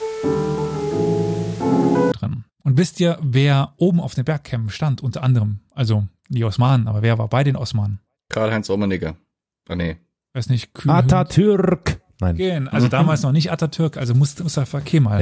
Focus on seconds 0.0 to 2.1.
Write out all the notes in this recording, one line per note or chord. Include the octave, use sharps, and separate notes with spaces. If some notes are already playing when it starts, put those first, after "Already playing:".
Already playing: A4
D#2 D3 G3
A4
G#4
A1 A2 F3 G#4
C#2 C3 F3 A3 C#4 A4
G#4
G#4
B4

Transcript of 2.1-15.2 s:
drin. Und wisst ihr, wer oben auf den Bergkämmen stand, unter anderem? Also die Osmanen, aber wer war bei den Osmanen? Karl-Heinz Rummenigge. Ah, nee. Weiß nicht, Kühl Atatürk. Nein. Gehen. Also damals noch nicht Atatürk, also Mustafa Kemal.